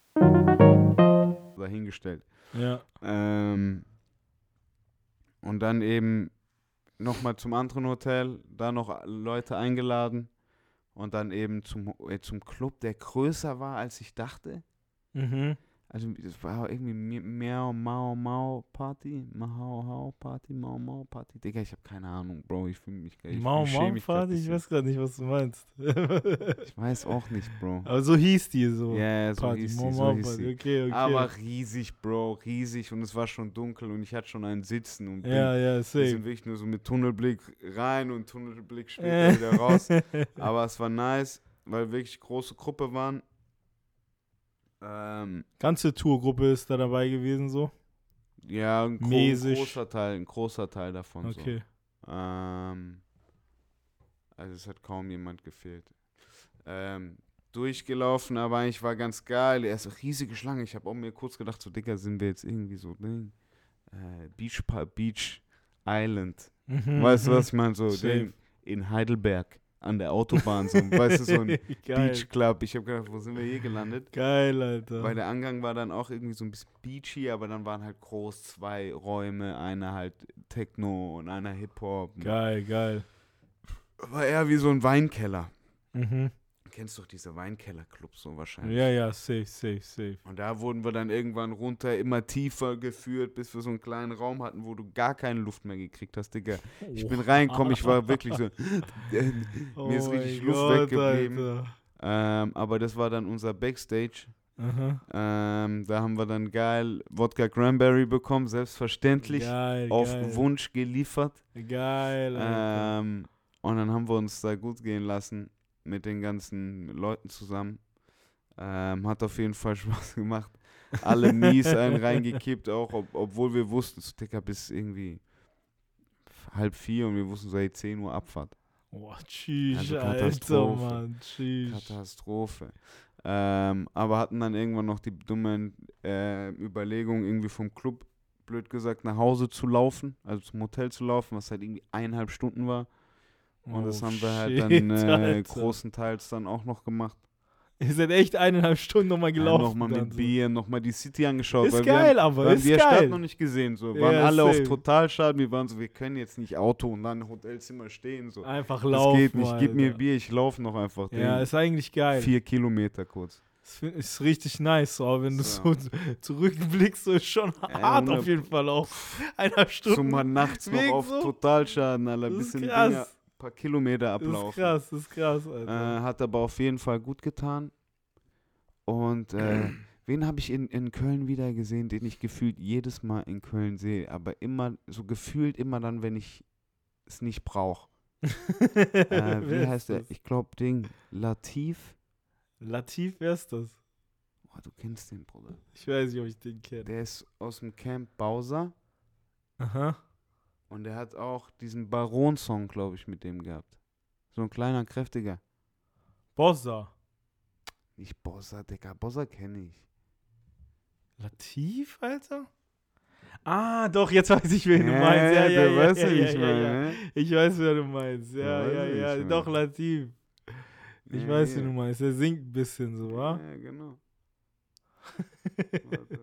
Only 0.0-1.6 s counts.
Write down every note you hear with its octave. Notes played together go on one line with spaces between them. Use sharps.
D#4
F#2 D#3 F#3 F4
F4
D#4 F#4
G#2 D#3 F#3 A#4 C#5
F3 C5 D#5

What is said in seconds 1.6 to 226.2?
dahingestellt. ja. Ähm, und dann eben nochmal zum anderen Hotel, da noch Leute eingeladen und dann eben zum, äh, zum Club, der größer war, als ich dachte. Mhm. Also es war irgendwie Mi- Miau Mau Mau Party, Mau Hau Party, Mau Mau Party. Digga, ich habe keine Ahnung, Bro, ich fühle mich ich, Mau ich Mau grad Party, ich weiß gerade nicht, was du meinst. Ich weiß auch nicht, Bro. Aber so hieß die so. Ja, so Party, hieß Mau die, Mau so hieß Party. die. Okay, okay. Aber riesig, Bro, riesig und es war schon dunkel und ich hatte schon einen Sitzen und bin ja, ja, safe. sind wirklich nur so mit Tunnelblick rein und Tunnelblick später wieder raus. Aber es war nice, weil wirklich große Gruppe waren. Ähm, Ganze Tourgruppe ist da dabei gewesen, so. ja, ein, Mäßig. großer Teil, ein großer Teil davon. Okay. So. Ähm, also es hat kaum jemand gefehlt. Ähm, durchgelaufen, aber eigentlich war ganz geil. Er ist eine riesige Schlange. Ich habe auch mir kurz gedacht, so Dicker, sind wir jetzt irgendwie so Ding. Äh, Beach, Beach Island. Mhm, Weißt du, was ich meine? So. Ding in Heidelberg an der Autobahn, so, weißt du, so ein Geil. Beach Club. Ich habe gedacht, wo sind wir hier gelandet? Geil, Alter. Weil der Angang war dann auch irgendwie so ein bisschen beachy, aber dann waren halt groß zwei Räume, einer halt Techno und einer Hip-Hop. Geil, geil. War eher wie so ein Weinkeller. Mhm. Du kennst doch diese Weinkeller-Clubs so wahrscheinlich. Ja, ja, safe, safe, safe. Und da wurden wir dann irgendwann runter, immer tiefer geführt, bis wir so einen kleinen Raum hatten, wo du gar keine Luft mehr gekriegt hast, Digga. Ich bin reingekommen, ich war wirklich so. mir ist Oh richtig Luft Gott, weggeblieben. Ähm, aber das war dann unser Backstage. Ähm, da haben wir dann geil Wodka Cranberry bekommen, selbstverständlich. Geil, auf geil. Wunsch geliefert. Geil. Ähm, und dann haben wir uns da gut gehen lassen mit den ganzen Leuten zusammen. Ähm, hat auf jeden Fall Spaß gemacht. Alle mies einen reingekippt, auch ob, obwohl wir wussten, so Dicker, bis irgendwie halb vier und wir wussten so, hey, 10 Uhr Abfahrt. Boah, tschüss, Also Alter, Katastrophe. Mann, tschüss. Katastrophe. Ähm, aber hatten dann irgendwann noch die dumme äh, Überlegung, irgendwie vom Club, blöd gesagt, nach Hause zu laufen, also zum Hotel zu laufen, was halt irgendwie eineinhalb Stunden war. Und das Oh, haben wir halt shit, dann äh, Alter. großenteils dann auch noch gemacht. Ihr seid echt eineinhalb Stunden nochmal Ja, gelaufen. nochmal dann mit so. Bier, nochmal die City angeschaut. Ist weil wir geil, haben, aber wir geil. Stadt noch nicht gesehen. So. Waren Ja, alle auf same. Totalschaden. Wir waren so, wir können jetzt nicht Auto und dann Hotelzimmer stehen. So. Einfach Das laufen. geht nicht. Gib mir Alter. Bier, ich laufe noch einfach. Ja, ist eigentlich geil. Vier Kilometer kurz. Das ist richtig nice, so, aber wenn du So. so zurückblickst, so ist schon hart hundert- auf jeden Fall auch. Eineinhalb Stunden. So mal nachts noch auf so. Totalschaden, Alter. Das Bisschen krass. Dinger, paar Kilometer das ist ablaufen. krass, das ist krass, Alter. Äh, hat aber auf jeden Fall gut getan. Und äh, wen habe ich in, in Köln wieder gesehen, den ich gefühlt jedes Mal in Köln sehe, aber immer, so gefühlt immer dann, wenn ich es nicht brauche. Äh, wie heißt der? Ich glaube, Ding. Latif. Latif, wer ist das? Oh, du kennst den, Bruder. Ich weiß nicht, ob ich den kenne. Der ist aus dem Camp Bowser Aha. Und der hat auch diesen Baron-Song, glaube ich, mit dem gehabt. So ein kleiner, kräftiger. Bossa. Nicht Bossa, Digga. Bossa kenne ich. Latif, Alter? Ah, doch, jetzt weiß ich, wen du Ja, meinst. Ja, ja, ja, weißt, ja, wie ja, ich ja, ja. Ich weiß, wer du meinst. Ja, ja, wie ja. ich Doch. Latif. Ich Ja, weiß, ja. wen du meinst. Der singt ein bisschen so, wa? Ja, genau. warte,